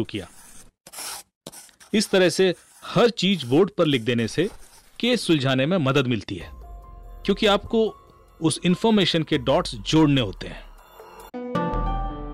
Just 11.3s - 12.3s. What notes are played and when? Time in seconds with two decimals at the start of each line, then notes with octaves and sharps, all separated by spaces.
11.34 B3
11.55 F3 D4
11.72 E1
11.86 G5
12.09 D3